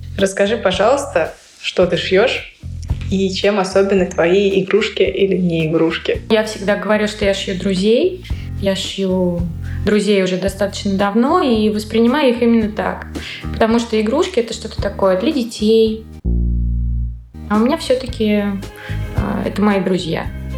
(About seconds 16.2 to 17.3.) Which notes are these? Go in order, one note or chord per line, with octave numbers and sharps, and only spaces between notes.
A#1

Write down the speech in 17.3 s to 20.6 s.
А у меня все-таки э, это мои друзья.